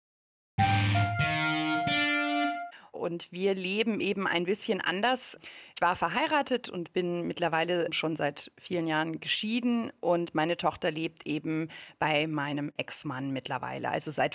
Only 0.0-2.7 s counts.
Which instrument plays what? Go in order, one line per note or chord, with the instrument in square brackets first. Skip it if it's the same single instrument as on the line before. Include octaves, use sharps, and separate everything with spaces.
[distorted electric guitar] G#2 D4 [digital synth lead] G5
[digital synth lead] F5
[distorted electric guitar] D#3
D4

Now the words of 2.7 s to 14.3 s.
und wir leben eben ein bisschen anders. Ich war verheiratet und bin mittlerweile schon seit vielen Jahren geschieden und meine Tochter lebt eben bei meinem Ex-Mann mittlerweile. Also seit